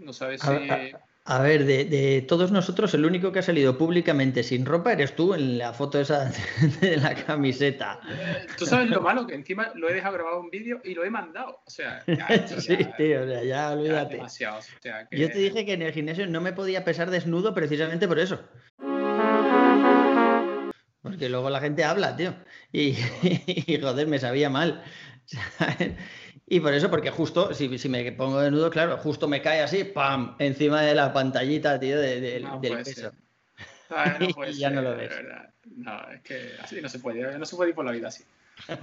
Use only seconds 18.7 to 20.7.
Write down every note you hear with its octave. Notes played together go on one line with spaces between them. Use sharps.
G#3 C#4 F4 G#4
A3
B3
B3
A#3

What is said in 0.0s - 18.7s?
No sabes si. A ver, de, todos nosotros, el único que ha salido públicamente sin ropa eres tú en la foto esa de la camiseta. Tú sabes lo malo, que encima lo he dejado grabado un vídeo y lo he mandado. O sea, ya, sí, tío, o sea, ya olvídate. Yo te dije que en el gimnasio no me podía pesar desnudo precisamente por eso.